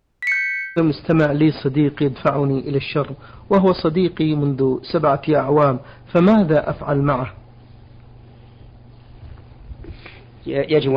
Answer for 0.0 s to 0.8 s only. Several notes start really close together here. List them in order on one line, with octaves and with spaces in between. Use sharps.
B6 C#7 G6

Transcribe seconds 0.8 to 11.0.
المستمع لي صديق يدفعني إلى الشر وهو صديقي منذ سبعة أعوام فماذا أفعل معه؟ يجب